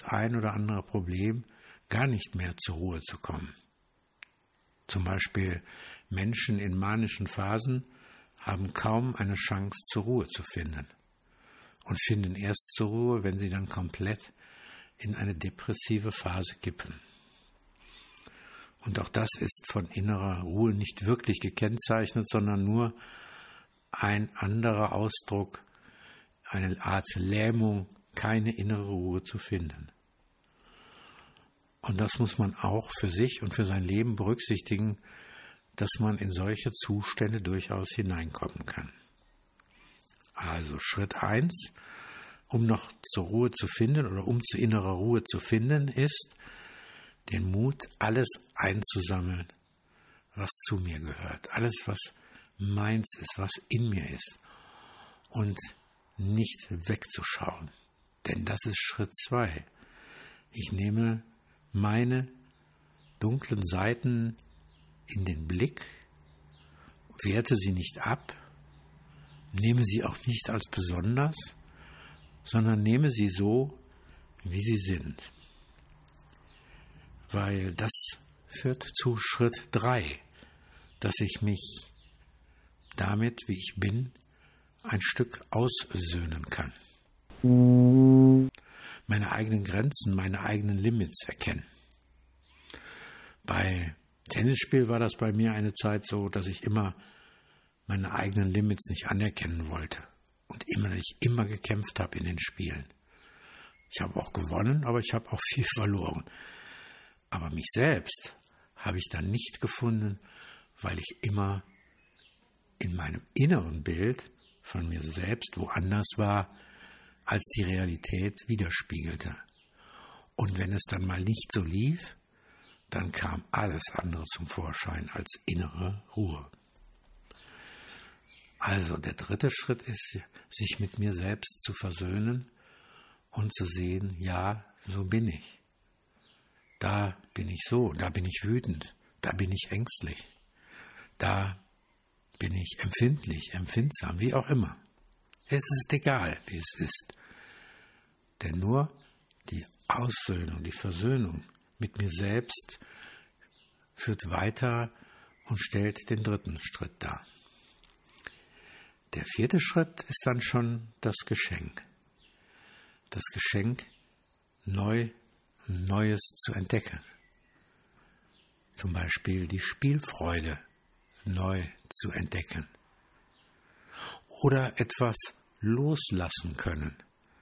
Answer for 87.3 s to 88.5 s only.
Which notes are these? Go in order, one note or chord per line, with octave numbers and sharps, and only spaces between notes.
B2
C3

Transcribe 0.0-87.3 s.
ein oder andere Problem, gar nicht mehr zur Ruhe zu kommen. Zum Beispiel Menschen in manischen Phasen haben kaum eine Chance zur Ruhe zu finden und finden erst zur Ruhe, wenn sie dann komplett in eine depressive Phase kippen. Und auch das ist von innerer Ruhe nicht wirklich gekennzeichnet, sondern nur ein anderer Ausdruck, eine Art Lähmung, keine innere Ruhe zu finden. Und das muss man auch für sich und für sein Leben berücksichtigen, dass man in solche Zustände durchaus hineinkommen kann. Also Schritt eins, um noch zur Ruhe zu finden oder um zu innerer Ruhe zu finden, ist den Mut, alles einzusammeln, was zu mir gehört, alles, was meins ist, was in mir ist und nicht wegzuschauen. Denn das ist Schritt zwei. Ich nehme meine dunklen Seiten in den Blick, werte sie nicht ab, nehme sie auch nicht als besonders, sondern nehme sie so, wie sie sind. Weil das führt zu Schritt drei, dass ich mich damit, wie ich bin, ein Stück aussöhnen kann.